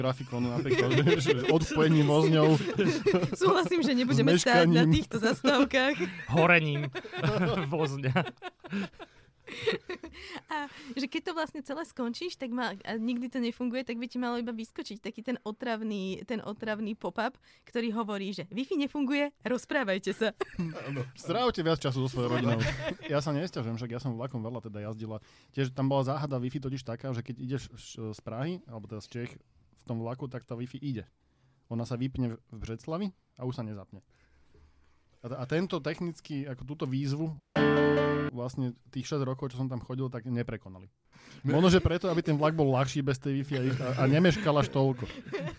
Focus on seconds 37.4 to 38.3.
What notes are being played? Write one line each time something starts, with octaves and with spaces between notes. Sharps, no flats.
F2 D3 A3 D4
D4
D4